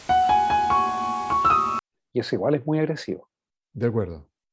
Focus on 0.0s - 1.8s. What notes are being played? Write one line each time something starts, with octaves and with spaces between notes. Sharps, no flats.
F#5
G#5
G#5
C#6
C#6
E6
D#6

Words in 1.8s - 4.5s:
Y eso igual es muy agresivo. De acuerdo.